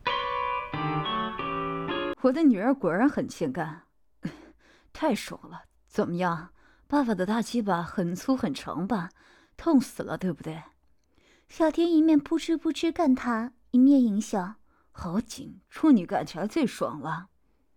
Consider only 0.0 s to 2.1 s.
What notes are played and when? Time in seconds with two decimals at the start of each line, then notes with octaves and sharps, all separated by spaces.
0.07 B4 C#5 D5 C6
0.74 D3 D#3 G4
1.05 F#3 A3 C#6
1.39 E3 C#4 G4
1.88 D4 F4 G#4 C#5